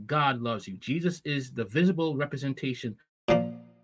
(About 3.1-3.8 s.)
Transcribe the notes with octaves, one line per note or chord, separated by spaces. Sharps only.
A#2 F3 A#3